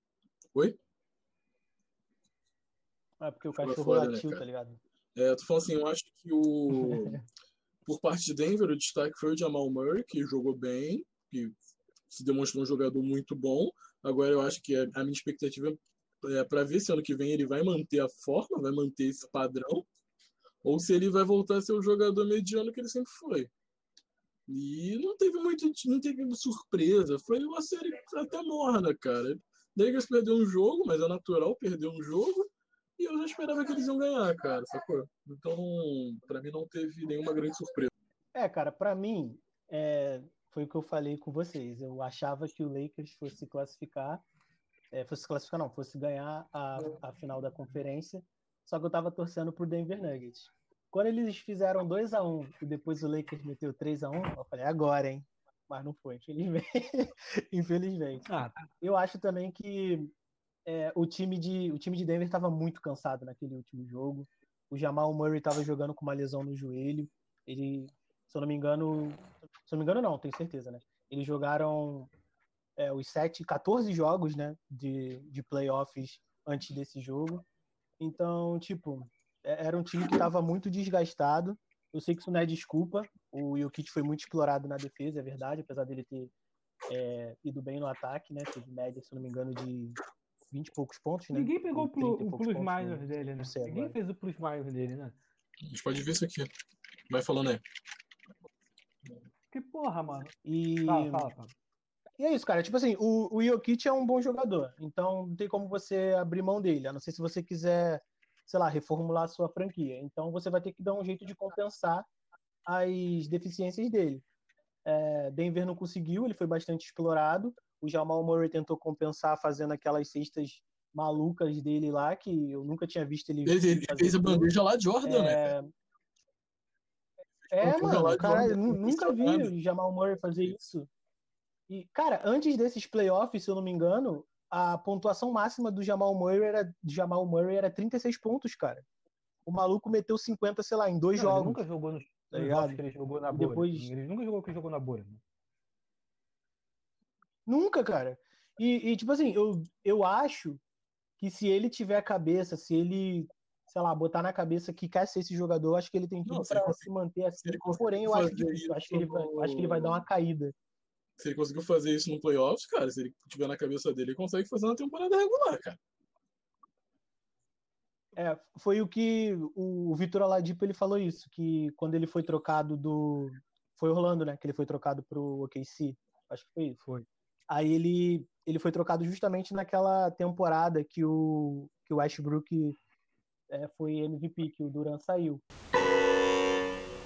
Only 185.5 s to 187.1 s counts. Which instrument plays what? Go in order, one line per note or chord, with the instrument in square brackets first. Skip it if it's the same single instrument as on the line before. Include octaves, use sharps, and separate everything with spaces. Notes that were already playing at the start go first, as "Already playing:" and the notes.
[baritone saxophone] F#2 [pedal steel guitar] B4 A5 B5